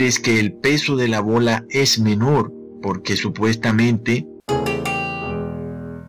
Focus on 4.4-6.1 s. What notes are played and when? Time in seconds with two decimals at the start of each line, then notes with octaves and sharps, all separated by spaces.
4.48 E2 C#3 E3 A3 C4 G#4
4.66 G4
4.85 G4
5.22 E2 B2 G#3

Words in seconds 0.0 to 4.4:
es que el peso de la bola es menor, porque supuestamente